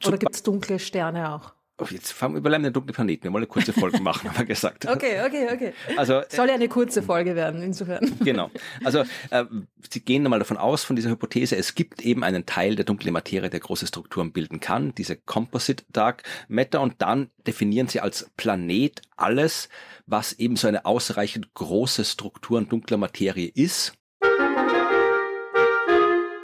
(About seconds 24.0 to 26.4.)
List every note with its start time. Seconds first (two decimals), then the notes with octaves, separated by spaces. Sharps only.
24.22 G4 A#4
24.39 C#4 F4
24.56 C4 D#4
24.67 A#4
24.72 F4 G#4
24.88 G4 A#4
25.54 G4 A#4
25.87 F4 G#4